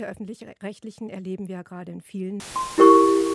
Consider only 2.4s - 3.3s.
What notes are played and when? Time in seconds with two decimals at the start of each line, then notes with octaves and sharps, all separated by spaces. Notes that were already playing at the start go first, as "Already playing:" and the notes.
2.56 C6
2.78 E4 G4 A#4 C#6